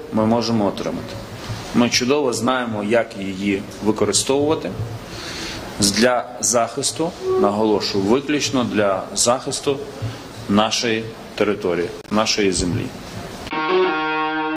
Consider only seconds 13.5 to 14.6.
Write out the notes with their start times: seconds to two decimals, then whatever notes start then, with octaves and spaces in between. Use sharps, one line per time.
13.53 D#3
13.69 F#3
13.84 D#3